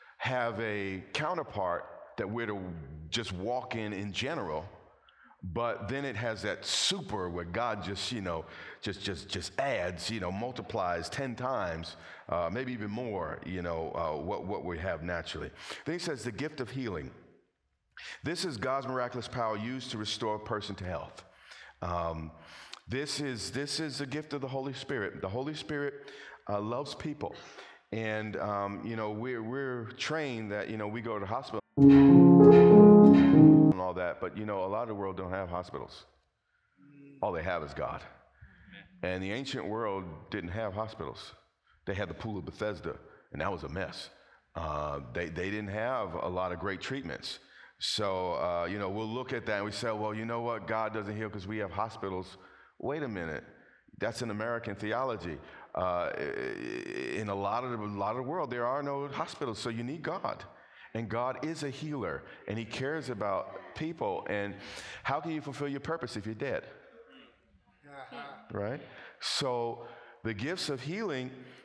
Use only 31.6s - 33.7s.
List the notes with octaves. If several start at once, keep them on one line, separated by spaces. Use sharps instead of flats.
C#3
F3
G#4
G#3
C#4
D#3